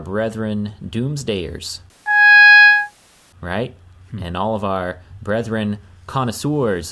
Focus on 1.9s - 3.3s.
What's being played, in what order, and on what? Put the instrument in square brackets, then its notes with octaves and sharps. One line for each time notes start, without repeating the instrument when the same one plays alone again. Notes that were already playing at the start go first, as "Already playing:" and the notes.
[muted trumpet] G#5